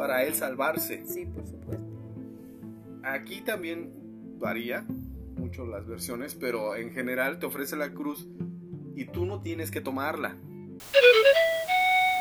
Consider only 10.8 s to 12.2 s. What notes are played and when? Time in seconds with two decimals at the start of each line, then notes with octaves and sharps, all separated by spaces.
10.94 C#5
11.01 B4
11.13 A4
11.23 C#5
11.34 E5
11.67 F#5